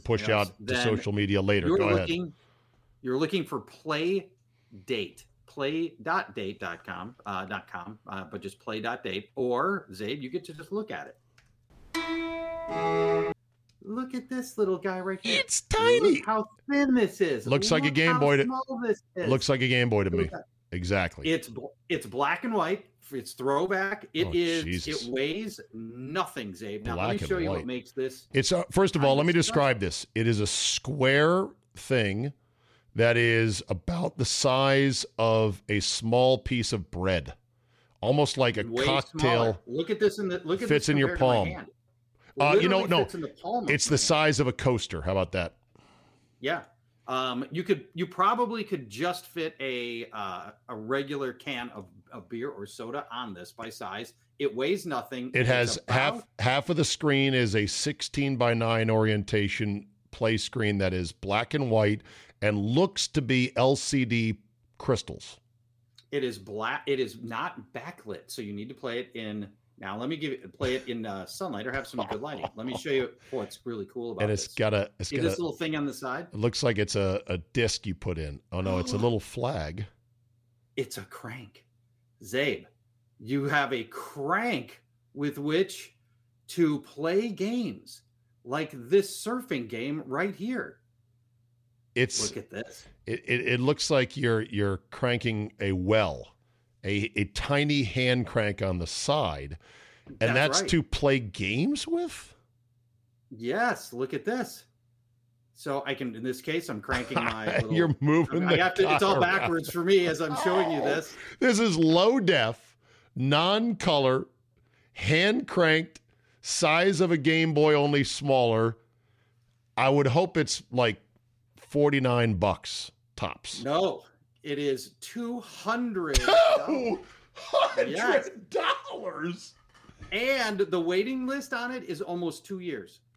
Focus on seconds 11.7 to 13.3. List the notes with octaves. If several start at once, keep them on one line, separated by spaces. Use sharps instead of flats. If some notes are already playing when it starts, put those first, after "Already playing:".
E4
E3 G#4